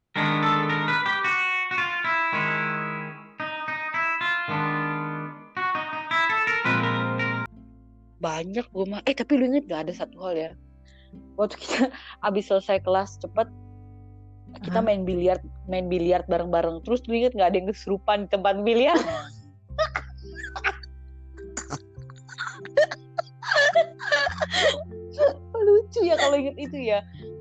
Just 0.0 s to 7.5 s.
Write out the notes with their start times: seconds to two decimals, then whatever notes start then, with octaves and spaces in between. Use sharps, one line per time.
0.16 D#3 G#3 B3 D4 A#4
0.43 A4
0.70 A#4
0.88 B4
1.06 G4
1.24 F#4
1.71 F#4
1.78 F4
2.04 E4
2.33 D#3 G#3 C#4
3.40 D#4
3.68 D#4
3.94 E4
4.21 F4
4.48 D#3 G#3 B3 D4
5.57 F#4
5.75 D#4
5.93 D#4
6.11 E4
6.29 A4
6.47 A#4
6.65 A#2 F3 G#3 C4 B4
6.83 A#4
7.19 A#4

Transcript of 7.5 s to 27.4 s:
Banyak gue mah. Eh tapi lu inget gak ada satu hal ya? Waktu kita abis selesai kelas cepet kita main biliar main biliar bareng-bareng terus lu inget gak ada yang kesurupan di tempat biliar lucu ya kalau inget itu ya